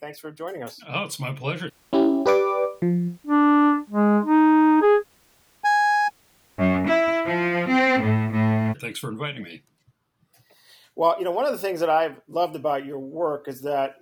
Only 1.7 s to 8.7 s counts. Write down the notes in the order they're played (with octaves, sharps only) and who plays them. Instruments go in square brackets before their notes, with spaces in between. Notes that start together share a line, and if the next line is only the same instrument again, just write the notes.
[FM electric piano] C#4 E4 G4
G4 B4 D5 D6
F3
[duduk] D4
G#3
D#4
G#4
[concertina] G#5
[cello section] F#2
E4
F3
C4
A2
A2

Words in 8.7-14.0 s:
Thanks for inviting me. Well, you know, one of the things that I've loved about your work is that,